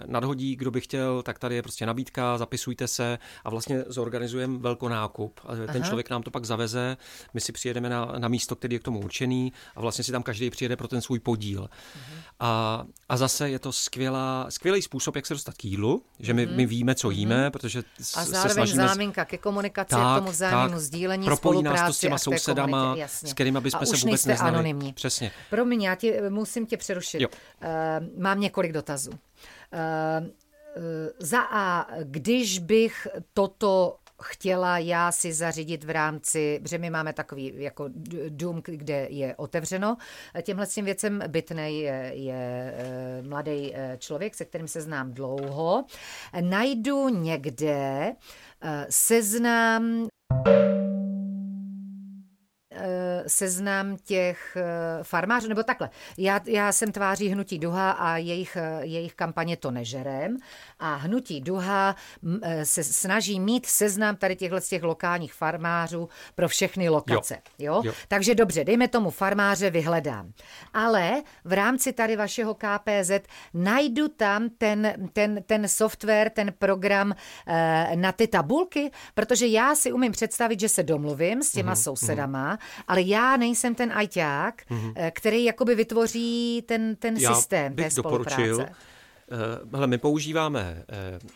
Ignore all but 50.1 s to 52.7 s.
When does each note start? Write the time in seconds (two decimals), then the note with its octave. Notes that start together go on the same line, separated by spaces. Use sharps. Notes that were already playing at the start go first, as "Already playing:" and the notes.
50.31 C3
50.46 G3 A#4 C#5 D5